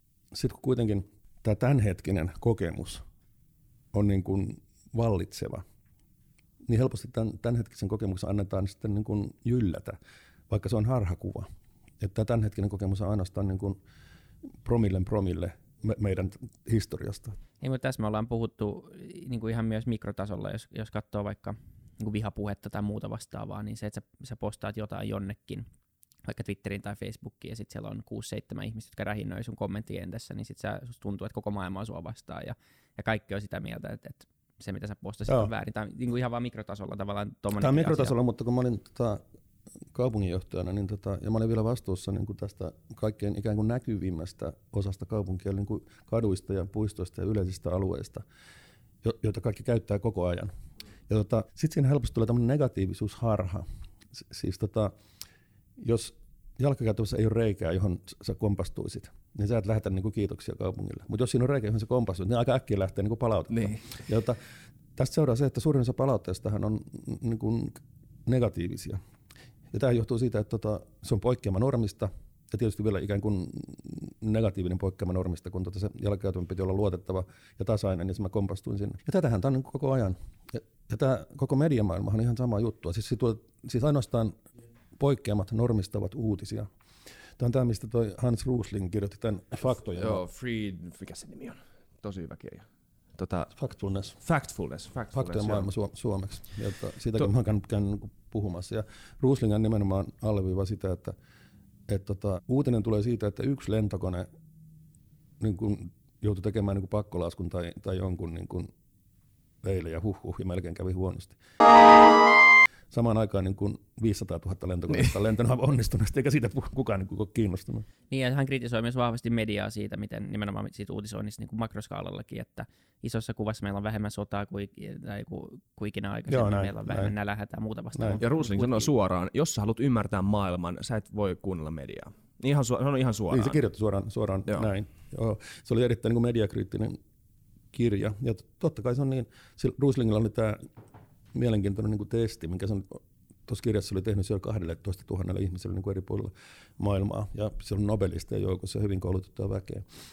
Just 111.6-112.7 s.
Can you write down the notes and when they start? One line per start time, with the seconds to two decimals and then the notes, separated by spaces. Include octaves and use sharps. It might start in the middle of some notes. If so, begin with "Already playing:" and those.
Already playing: A#3 D#4 G#4
111.68 A#5
111.75 B5
112.01 B5
112.26 C6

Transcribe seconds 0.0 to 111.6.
sitten kun kuitenkin tämä tämänhetkinen kokemus on niin kuin vallitseva, niin helposti tämän, tämänhetkisen kokemuksen annetaan sitten niin kuin jyllätä, vaikka se on harhakuva. Että tämänhetkinen kokemus on ainoastaan niin kuin promillen promille me, meidän historiasta. Niin, mutta tässä me ollaan puhuttu niin kuin ihan myös mikrotasolla, jos, jos katsoo vaikka niin kuin vihapuhetta tai muuta vastaavaa, niin se, että sä, sä postaat jotain jonnekin, vaikka Twitteriin tai Facebookiin, ja sitten siellä on 6-7 ihmistä, jotka rähinnöi sun kommenttientässä, niin sitten tuntuu, että koko maailma on sua vastaan, ja, ja kaikki on sitä mieltä, että, että se, mitä sä postasit, Joo. on väärin. Tämä on niin kuin ihan vaan mikrotasolla tavallaan. Tämä on mikrotasolla, asia. mutta kun mä olin tota, kaupunginjohtajana, niin tota, ja mä olin vielä vastuussa niin kuin tästä kaikkein ikään kuin näkyvimmästä osasta kaupunkia, niin kuin kaduista ja puistoista ja yleisistä alueista, joita kaikki käyttää koko ajan. Ja tota, sitten siinä helposti tulee tämmöinen negatiivisuusharha. Siis tota, jos jalkakäytössä ei ole reikää, johon sä kompastuisit, niin sä et lähetä niin kuin kiitoksia kaupungille. Mutta jos siinä on reikä, johon sä kompastuit, niin aika äkkiä lähtee niin palautetta. Niin. Ja tota, tästä seuraa se, että suurin osa palautteistahan on niin kuin negatiivisia. Ja tämä johtuu siitä, että tota, se on poikkeama normista, ja tietysti vielä ikään kuin negatiivinen poikkeama normista, kun tota se jalkakäytön piti olla luotettava ja tasainen, niin mä kompastuin sinne. Ja tätähän tämä on niin koko ajan. Ja, ja tämä koko mediamaailmahan on ihan sama juttu. Siis, siis ainoastaan poikkeamat normistavat uutisia. Tämä on tämä, mistä toi Hans Rusling kirjoitti tämän faktojen. Joo, Free, mikä se nimi on? Tosi hyvä kirja. Tota, Factfulness. Factfulness. Factfulness Faktojen maailma su- suomeksi. Ja tota, siitäkin to- mä oon käynyt niin puhumassa. Ja Rusling nimenomaan alleviiva sitä, että, että tota, uutinen tulee siitä, että yksi lentokone niin kuin, joutui tekemään niin kuin pakkolaskun tai, tai jonkun niin kuin, eilen ja huh, huh ja melkein kävi huonosti